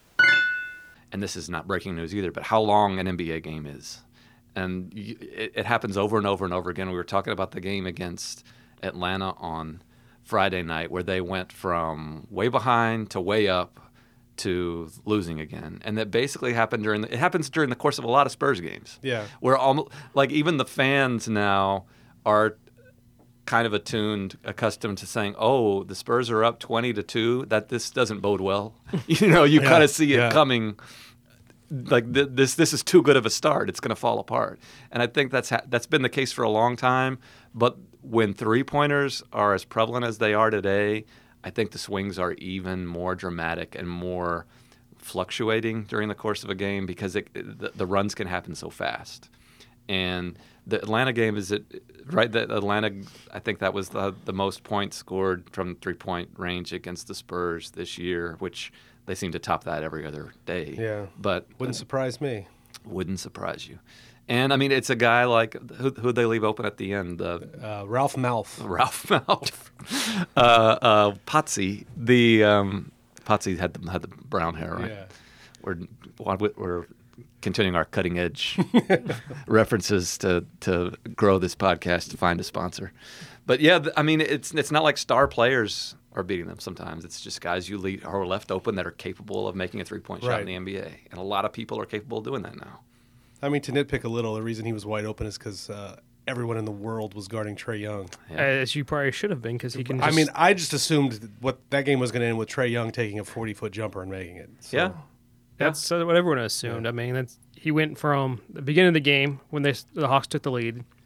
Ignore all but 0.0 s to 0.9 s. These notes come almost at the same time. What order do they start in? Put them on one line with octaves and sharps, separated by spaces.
F#6 C7 A6 E7